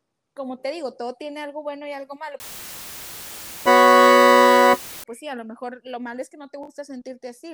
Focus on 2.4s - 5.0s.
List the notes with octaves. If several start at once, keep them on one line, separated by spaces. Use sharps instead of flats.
B3 F#4 C#5 B5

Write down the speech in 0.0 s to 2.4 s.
como te digo, todo tiene algo bueno y algo malo.